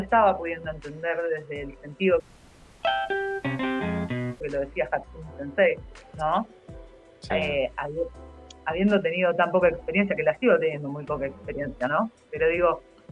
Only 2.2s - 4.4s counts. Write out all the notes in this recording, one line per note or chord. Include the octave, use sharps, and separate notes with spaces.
E5 G5
G4
C3 C#4
C4 G4
F2 G#3
B2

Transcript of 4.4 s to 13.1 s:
que lo decía Hatsune Sensei, ¿no? Eh, habiendo tenido tan poca experiencia, que la sigo teniendo muy poca experiencia, ¿no? Pero digo,